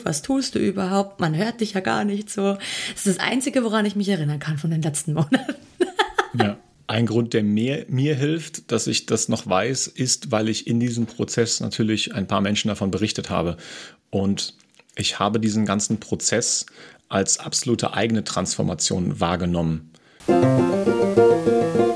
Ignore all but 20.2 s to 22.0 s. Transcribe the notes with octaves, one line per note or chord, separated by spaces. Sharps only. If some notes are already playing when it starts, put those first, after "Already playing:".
F3 C4 F4 C5
C3
F3 C4 F4 C5
G3
A#3 F4 A#4
G3
A#3 F4 A#4
E3
A#3 F4
E3
A#3 F4